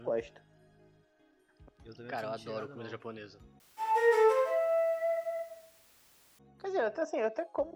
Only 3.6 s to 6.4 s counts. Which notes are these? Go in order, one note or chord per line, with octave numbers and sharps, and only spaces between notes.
A5
A#4
A4
C5
E5